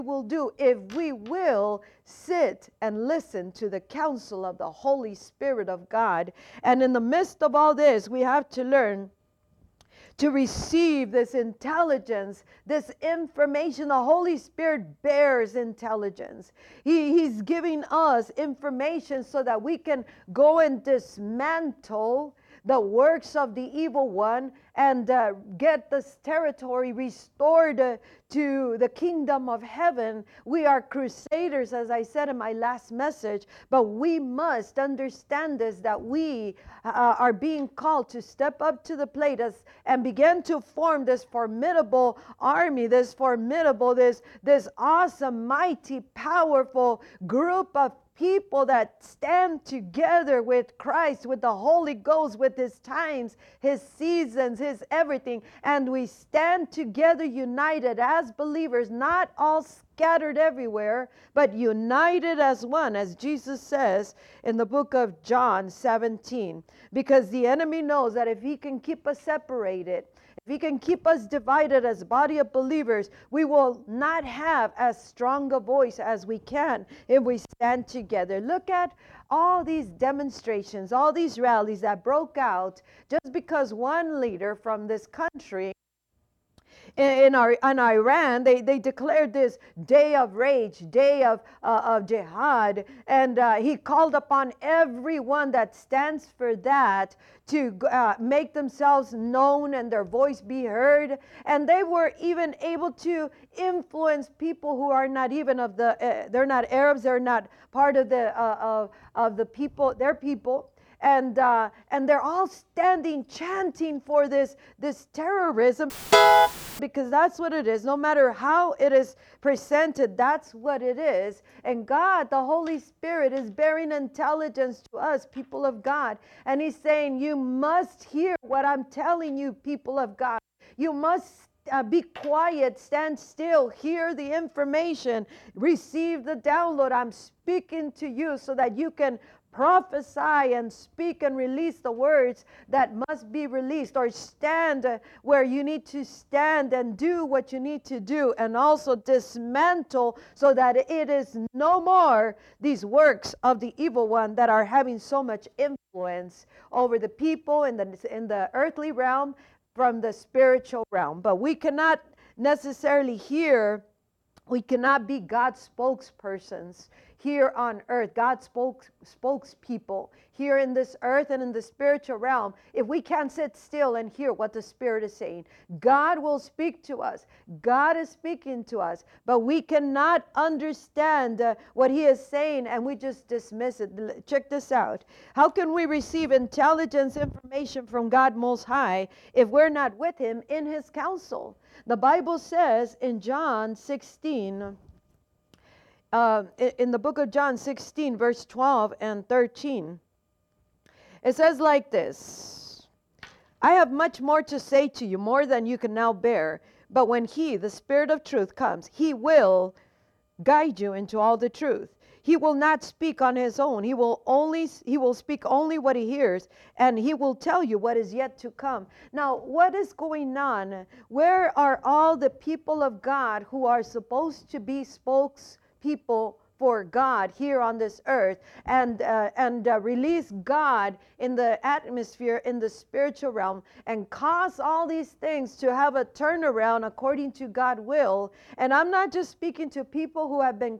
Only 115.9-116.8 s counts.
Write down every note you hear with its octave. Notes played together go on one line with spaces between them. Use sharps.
G#4 B4 E5 G#5